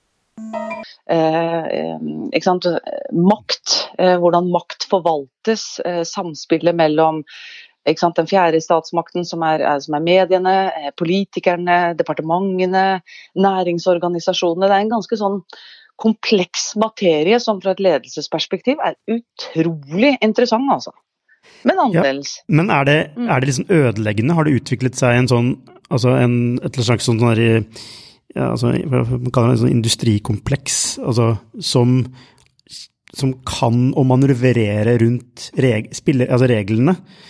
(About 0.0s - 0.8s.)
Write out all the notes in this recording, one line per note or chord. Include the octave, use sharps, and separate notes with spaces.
A3
D#5 E5 A#5
B5 D7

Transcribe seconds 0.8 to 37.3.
Eh, makt, eh, hvordan makt forvaltes, eh, samspillet mellom den fjerde statsmakten, som er, som er, mediene, politikerne, departementene, næringsorganisasjonene. Det er en ganske sånn kompleks materie som fra et ledelsesperspektiv er utrolig interessant, altså. Men annerledes. Ja, men er det, mm. er det liksom ødeleggende? Har det utviklet seg en sånn, altså en, et slags sånn der, ja, altså, man kaller det en sånn industrikompleks, altså, som, som kan å manøvrere rundt reg, spille, altså reglene,